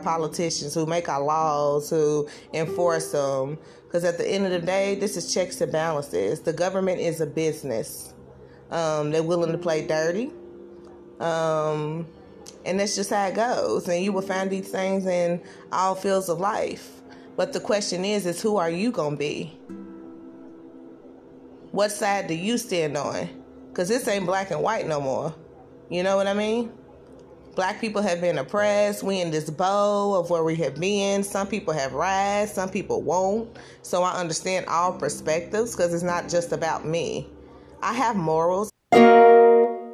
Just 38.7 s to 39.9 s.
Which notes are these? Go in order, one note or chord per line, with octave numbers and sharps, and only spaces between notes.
A#3 F#4 A#4 D#5 F5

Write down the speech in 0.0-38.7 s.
politicians, who make our laws, who enforce them. Because at the end of the day, this is checks and balances. The government is a business. Um, they're willing to play dirty. Um, and that's just how it goes. And you will find these things in all fields of life. But the question is, is who are you going to be? What side do you stand on? Because this ain't black and white no more. You know what I mean? Black people have been oppressed. We in this bow of where we have been. Some people have rise, some people won't. So I understand all perspectives because it's not just about me. I have morals.